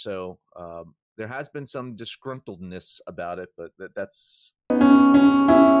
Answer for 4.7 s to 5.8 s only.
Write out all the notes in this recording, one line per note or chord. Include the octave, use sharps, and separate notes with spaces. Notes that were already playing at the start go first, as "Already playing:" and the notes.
Already playing: B3 C#4 D#4
C#4
C#4
C#4 E4